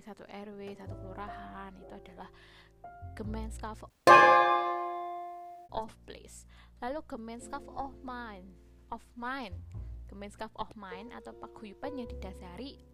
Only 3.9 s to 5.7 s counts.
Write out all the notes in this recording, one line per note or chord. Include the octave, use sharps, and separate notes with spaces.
F4 C5 D5 G#5